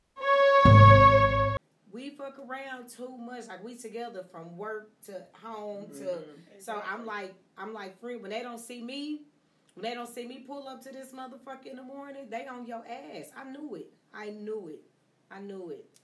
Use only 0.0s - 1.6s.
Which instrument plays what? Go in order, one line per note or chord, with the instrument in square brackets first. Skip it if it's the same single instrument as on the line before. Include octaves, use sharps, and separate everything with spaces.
[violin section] C#5
[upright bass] G#1